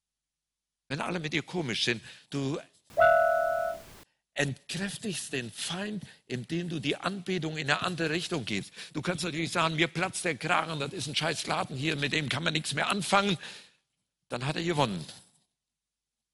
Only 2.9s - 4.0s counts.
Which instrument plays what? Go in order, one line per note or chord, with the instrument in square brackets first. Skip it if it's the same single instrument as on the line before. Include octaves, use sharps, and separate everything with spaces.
[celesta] D5 E5 F5 E6 F#6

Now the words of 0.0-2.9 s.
Wenn alle mit dir komisch sind, du